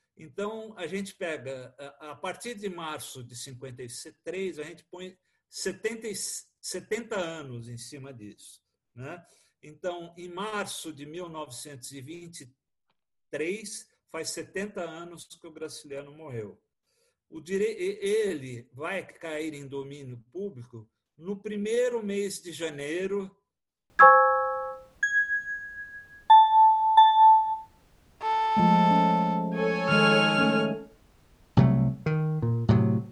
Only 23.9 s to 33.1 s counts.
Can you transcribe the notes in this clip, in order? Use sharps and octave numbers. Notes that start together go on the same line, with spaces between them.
C5 G#5 C#6 E6 G#6
G#6
A5
A5
A4
F3 G#3 A3
C#4
A4 C#5 G#5
D#3 G#3 F6
A3 C#4
C2 C3 F#3 A3
D#3
A#2
A2 C3 F#3